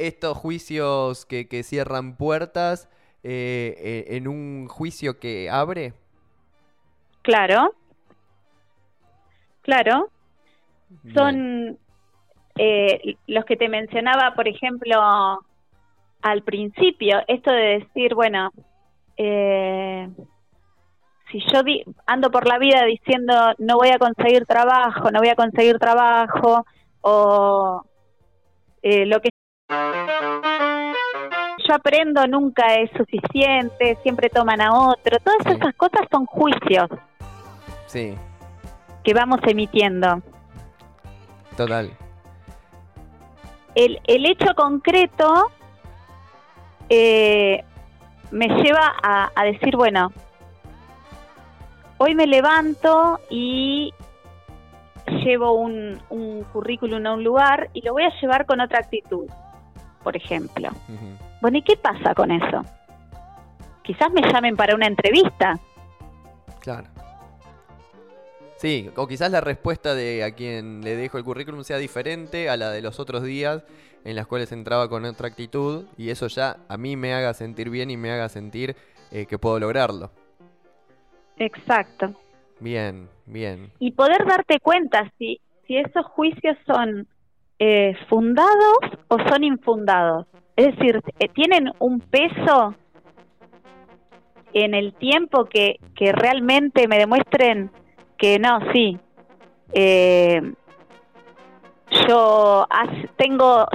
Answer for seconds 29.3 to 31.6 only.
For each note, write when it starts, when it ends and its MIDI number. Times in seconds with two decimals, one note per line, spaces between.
29.70 29.91 50
29.92 30.02 53
30.08 30.18 63
30.20 30.36 50
30.44 30.58 63
30.59 30.93 62
30.93 31.13 71
31.13 31.24 49
31.32 31.51 65